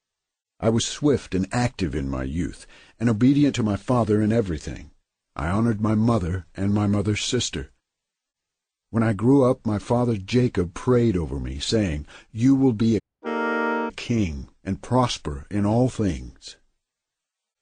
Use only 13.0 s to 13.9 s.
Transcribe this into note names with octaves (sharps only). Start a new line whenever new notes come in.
A#3 D#4 G4 A4 A#4 D5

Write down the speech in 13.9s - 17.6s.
king and prosper in all things.